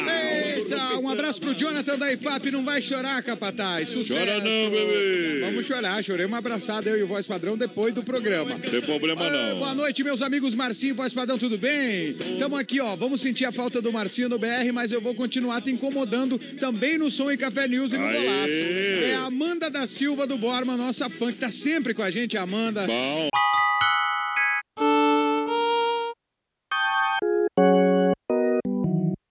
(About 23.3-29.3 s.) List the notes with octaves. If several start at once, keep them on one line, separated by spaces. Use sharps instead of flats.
G#5 B5 C#6 D#6 B6 F#7
D#6 B6
E6 F#6 C#7 F#7 G7
G#6 B6 C#7 D#7
D4 A4
A#4
G5 A5 C#6 D#6 G6
F4 G#4
F#3 C#4 G#4 C#5 F#5
B3 F#4 A#4 D#5
G3 B3
D#3 E3 F#3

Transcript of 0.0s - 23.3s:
Eita, um abraço pro Jonathan da IFAP. Não vai chorar, capataz. Sucesso. Chora não, bebê. Vamos chorar. Chorei uma abraçada, eu e o Voz Padrão, depois do programa. Tem problema Ah, não. Boa noite, meus amigos Marcinho, Voz Padrão, tudo bem? Estamos aqui, ó. Vamos sentir a falta do Marcinho no BR, mas eu vou continuar te incomodando também no Som e Café News e no Aê! Golaço. É a Amanda da Silva do Borma, nossa fã, que tá sempre com a gente, a Amanda. Bom.